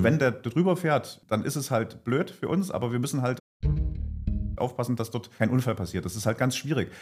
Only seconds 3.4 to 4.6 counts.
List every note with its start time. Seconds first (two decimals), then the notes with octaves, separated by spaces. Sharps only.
3.63 F#1 C2 D3 D#3
3.76 G1 C2 D#3
3.95 D1
4.27 F1 C2 G#2 G#3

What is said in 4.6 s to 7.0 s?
aufpassen, dass dort kein Unfall passiert. Das ist halt ganz schwierig.